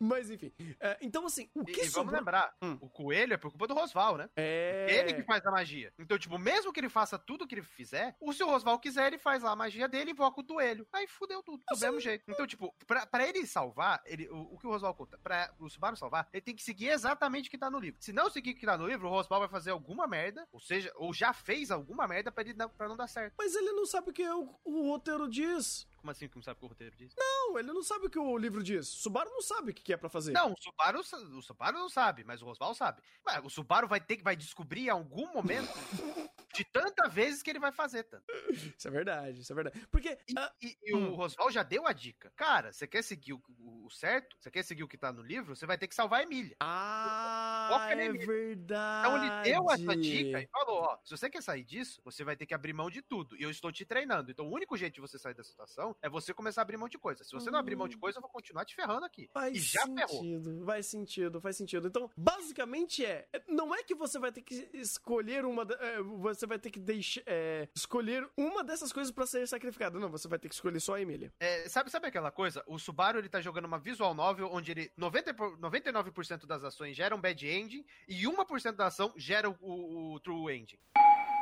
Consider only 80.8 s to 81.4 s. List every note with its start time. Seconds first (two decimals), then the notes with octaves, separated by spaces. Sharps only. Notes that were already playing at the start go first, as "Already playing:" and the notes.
80.96 G#5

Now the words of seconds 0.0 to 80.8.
mas, enfim. Uh, então, assim, o que E, e vamos lembrar, hum. o coelho é por culpa do Rosval, né? É. Ele que faz a magia. Então, tipo, mesmo que ele faça tudo que ele fizer, o se o Rosval quiser, ele faz lá a magia dele e invoca o duelho. Aí fudeu tudo, do mesmo jeito. Então, tipo, pra, pra ele salvar, ele, o, o que o Rosval conta, pra o Subaru salvar, ele tem que seguir exatamente o que tá no livro. Se não seguir o que tá no livro, o Rosval vai fazer alguma merda, ou seja, ou já fez alguma merda pra, ele, pra não dar certo. Mas ele não sabe o que o, o roteiro diz. Como assim que não sabe o que o roteiro diz? Não, ele não sabe o que o livro diz. Subaru não sabe o que é para fazer. Não, o Subaru, o Subaru não sabe, mas o Rosval sabe. Mas o Subaru vai ter que vai descobrir em algum momento de tantas vezes que ele vai fazer tanto. Isso é verdade, isso é verdade. Porque. E, uh, e, e hum. o Rosval já deu a dica. Cara, você quer seguir o, o, certo? Você quer seguir o que tá no livro? Você vai ter que salvar a Emília. Ah, é Emília. verdade. Então ele deu essa dica e falou: ó, se você quer sair disso, você vai ter que abrir mão de tudo. E eu estou te treinando. Então o único jeito de você sair dessa situação é você começar a abrir mão de coisa. Se você hum. não abrir mão de coisa, eu vou continuar te ferrando aqui. Faz e já sentido, ferrou. Faz sentido, faz sentido. Então, basicamente é. Não é que você vai ter que escolher uma. É, você vai ter que deixar é, escolher uma dessas coisas para ser sacrificada. Não, você vai ter que escolher só a Emília. É, sabe, sabe aquela coisa? O Subaru ele tá jogando uma visual novel onde ele 90, 99% das ações geram bad ending e 1% da ação gera o, o, o true ending.